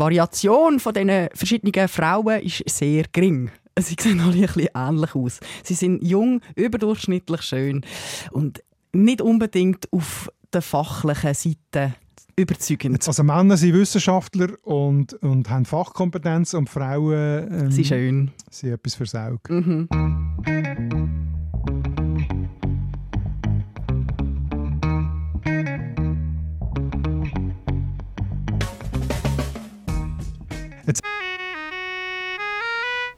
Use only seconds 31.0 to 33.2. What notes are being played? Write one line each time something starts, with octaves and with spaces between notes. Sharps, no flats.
G#4
F#4
F#4
D#4
F#4
G#4
A#4
B4